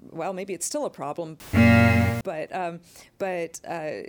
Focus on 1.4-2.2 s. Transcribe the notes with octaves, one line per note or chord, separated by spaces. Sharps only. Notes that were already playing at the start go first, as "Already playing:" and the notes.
F#2 A#2 A#3